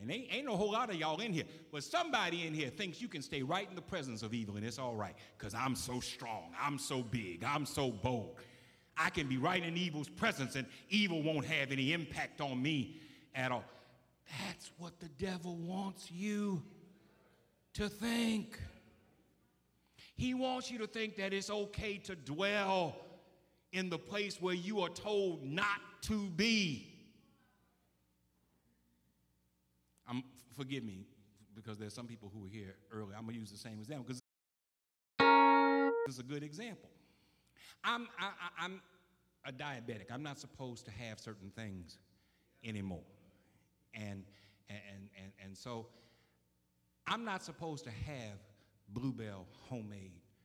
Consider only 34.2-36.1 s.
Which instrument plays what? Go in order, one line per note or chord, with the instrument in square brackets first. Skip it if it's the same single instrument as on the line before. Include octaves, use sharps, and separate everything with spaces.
[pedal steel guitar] C#4 [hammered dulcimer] A#4